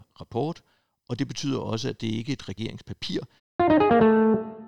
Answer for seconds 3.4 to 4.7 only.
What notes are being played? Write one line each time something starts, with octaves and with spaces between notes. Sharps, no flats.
F4
D#4
G#4
A#3
A3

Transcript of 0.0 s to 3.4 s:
rapport. Og det betyder også, at det ikke er et regeringspapir,